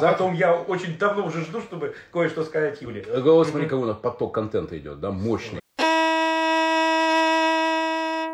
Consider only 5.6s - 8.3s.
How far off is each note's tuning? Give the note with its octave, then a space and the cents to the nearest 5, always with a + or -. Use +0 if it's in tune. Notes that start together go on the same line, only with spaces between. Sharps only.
E4 -40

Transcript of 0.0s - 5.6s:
А потом я очень давно уже жду, чтобы кое-что сказать Юле. Господи, какой у нас поток контента идет, да, мощный.